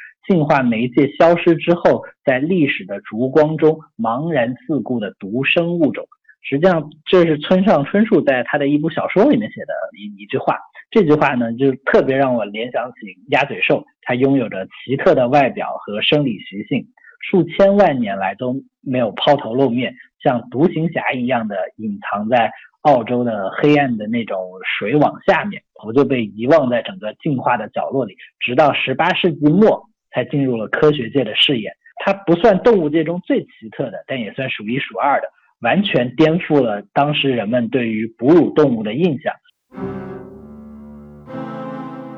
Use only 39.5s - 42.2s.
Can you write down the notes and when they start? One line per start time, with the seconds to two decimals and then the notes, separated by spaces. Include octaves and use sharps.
39.73 C#2 G#2 F#3 G3 C4
40.32 D2
41.28 C#3 E3 A3 C4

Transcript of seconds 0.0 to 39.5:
进化媒介消失之后，在历史的烛光中茫然自顾的独生物种，实际上这是村上春树在他的一部小说里面写的一一句话。这句话呢，就特别让我联想起鸭嘴兽，它拥有着奇特的外表和生理习性，数千万年来都没有抛头露面，像独行侠一样的隐藏在澳洲的黑暗的那种水网下面，头就被遗忘在整个进化的角落里，直到十八世纪末。才进入了科学界的视野。它不算动物界中最奇特的，但也算数一数二的，完全颠覆了当时人们对于哺乳动物的印象，